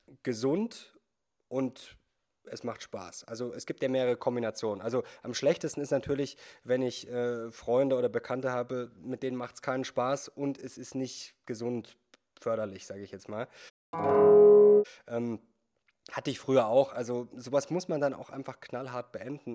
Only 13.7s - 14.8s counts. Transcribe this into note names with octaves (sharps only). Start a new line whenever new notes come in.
E3
G#2
C#3
F#2
G#2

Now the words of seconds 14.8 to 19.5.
Ähm, hatte ich früher auch. Also sowas muss man dann auch einfach knallhart beenden.